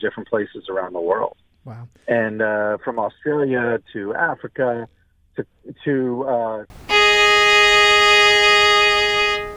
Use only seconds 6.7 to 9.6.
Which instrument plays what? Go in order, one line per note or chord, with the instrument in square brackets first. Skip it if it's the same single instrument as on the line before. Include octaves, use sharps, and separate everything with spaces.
[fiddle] G#4 D#5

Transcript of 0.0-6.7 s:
different places around the world. Wow. And uh, from Australia to Africa to, to uh,